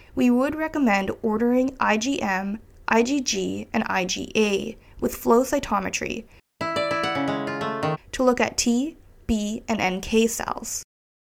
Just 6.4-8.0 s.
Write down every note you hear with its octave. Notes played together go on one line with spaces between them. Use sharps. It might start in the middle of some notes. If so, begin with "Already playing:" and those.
E4
D5
E4
F#5
C#3
G#3
F4
A3
D#3